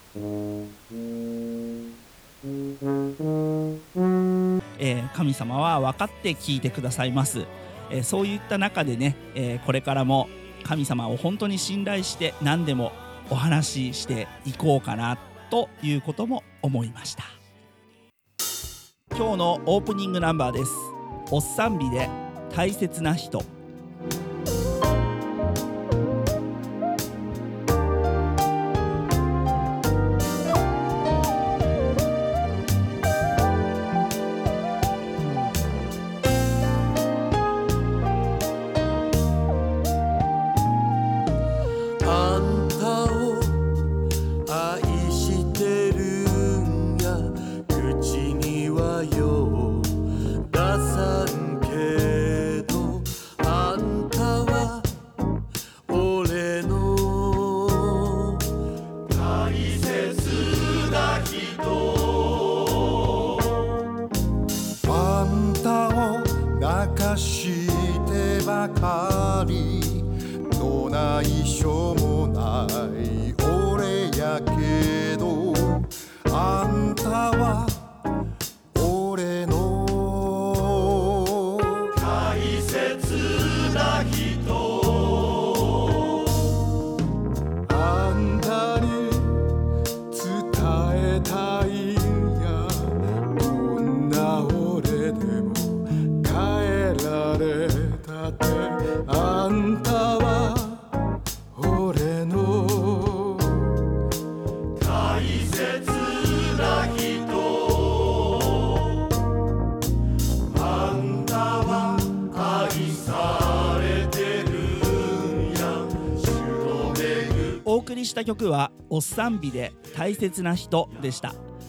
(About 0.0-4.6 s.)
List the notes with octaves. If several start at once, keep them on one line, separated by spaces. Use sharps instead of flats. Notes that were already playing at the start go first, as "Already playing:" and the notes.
G#2
A#2
C#3
C#3
D#3
F#3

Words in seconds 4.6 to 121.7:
え、神様は分かって聞いてくださいます、え、そういった中でね、えこれからも神様を本当に信頼して何でもお話ししていこうかなということも思いました。今日のオープニングナンバーです。おっさん美で大切な人。お送りした曲は「おっさん美で大切な人」でした。